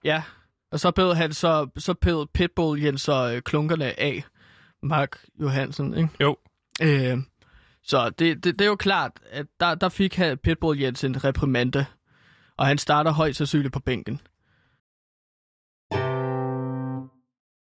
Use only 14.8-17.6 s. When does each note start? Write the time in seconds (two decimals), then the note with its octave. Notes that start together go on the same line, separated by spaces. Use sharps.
15.91 C3 C4 G4 B4 G#5 A5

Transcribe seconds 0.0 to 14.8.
Ja, og så bed han så, så bed Pitbull Jens så øh, klunkerne af Mark Johansen, ikke? Jo. Øh, Så det, det, det er jo klart, at der, der fik Pitbull Jens en reprimande, og han starter højst sandsynligt på bænken.